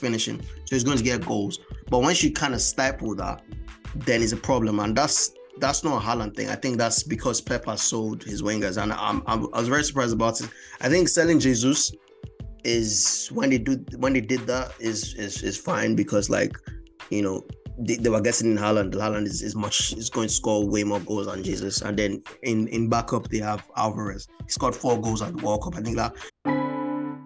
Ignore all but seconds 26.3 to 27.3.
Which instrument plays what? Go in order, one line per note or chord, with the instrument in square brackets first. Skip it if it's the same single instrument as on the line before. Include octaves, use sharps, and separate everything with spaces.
[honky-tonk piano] D3 C4 G#5 B5 B6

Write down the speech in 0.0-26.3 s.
finishing. So he's going to get goals. But once you kind of stifle that, then it's a problem, and that's that's not a Haaland thing. I think that's because Pep has sold his wingers, and I'm, I'm, i was very surprised about it. I think selling Jesus is when they do when they did that is is is fine because like you know they, they were getting in Haaland. Haaland is, is much is going to score way more goals than Jesus. And then in in backup they have Alvarez. He scored four goals at the World Cup. I think that